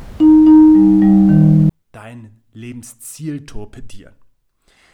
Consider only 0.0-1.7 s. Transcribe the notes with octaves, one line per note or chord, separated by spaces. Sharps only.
D#4
D#4
G3
G3
D#3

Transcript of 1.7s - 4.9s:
dein Lebensziel torpedieren.